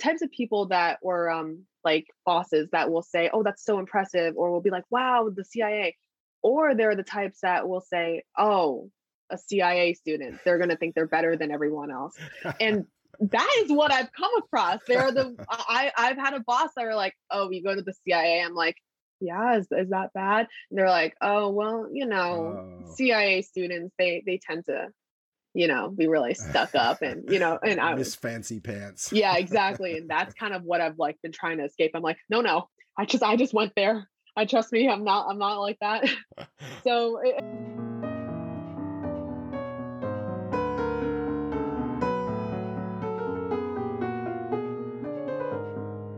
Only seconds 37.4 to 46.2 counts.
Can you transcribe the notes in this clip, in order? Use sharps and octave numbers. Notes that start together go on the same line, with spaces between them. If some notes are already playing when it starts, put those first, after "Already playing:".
Already playing: B2 G#3 E5
A#2
A#2
F#2 D#5
E3
G2
G2
E2 D5
B2
B2 C#5
B2
G#2 C5
F#3
D2 B4
D2 A#4
D3 A#4
D2
C#2 A4
B2
F#3 B4
A2
F#3
F#3
F#3 A4
A#4
F#2
A4
B3 G#4
A#2 G4
A#2 F#4
A#2 F4
B2 G#4
A#3
D3 D5
C#5
D3 C5
B4
G#2 A#4
G#2